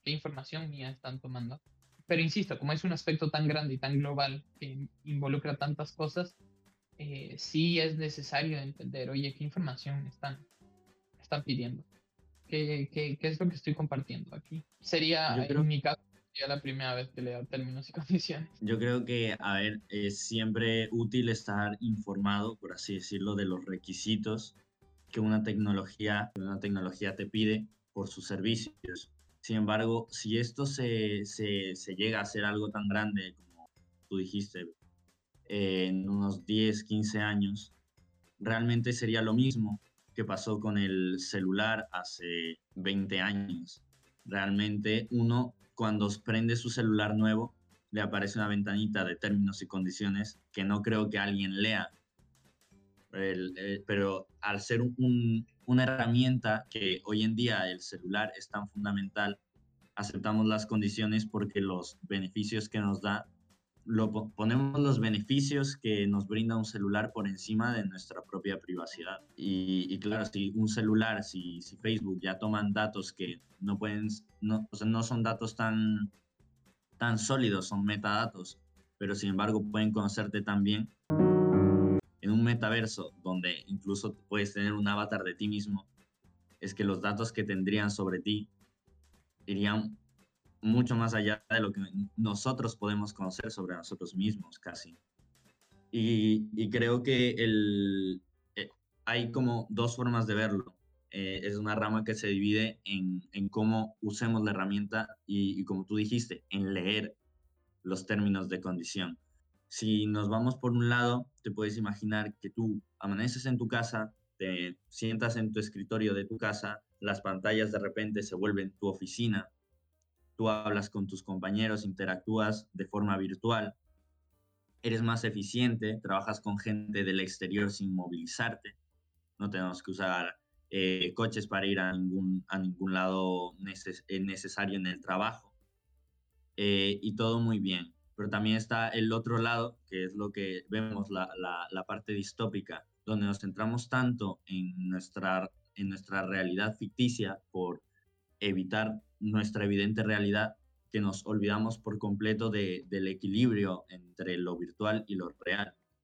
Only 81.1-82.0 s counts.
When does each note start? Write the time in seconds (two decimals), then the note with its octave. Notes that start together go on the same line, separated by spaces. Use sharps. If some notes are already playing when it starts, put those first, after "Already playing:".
Already playing: G2 D#3
81.19 F#3
81.53 G2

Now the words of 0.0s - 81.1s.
¿Qué información mía están tomando? Pero insisto, como es un aspecto tan grande y tan global que involucra tantas cosas, eh, sí es necesario entender, oye, ¿qué información están, están pidiendo? ¿Qué, qué, qué es lo que estoy compartiendo aquí? Sería, en mi caso, ya la primera vez que leo términos y condiciones. Yo creo que, a ver, es siempre útil estar informado, por así decirlo, de los requisitos que una tecnología, una tecnología te pide por sus servicios. Sin embargo, si esto se, se, se llega a ser algo tan grande como tú dijiste, en unos 10, 15 años, realmente sería lo mismo que pasó con el celular hace 20 años. Realmente uno cuando prende su celular nuevo, le aparece una ventanita de términos y condiciones que no creo que alguien lea. pero al ser una herramienta que hoy en día el celular es tan fundamental, aceptamos las condiciones porque los beneficios que nos da, lo, ponemos los beneficios que nos brinda un celular por encima de nuestra propia privacidad. Y, claro, si un celular, si, si Facebook ya toman datos que no pueden, no, o no son datos tan, tan sólidos, son metadatos, pero sin embargo pueden conocerte también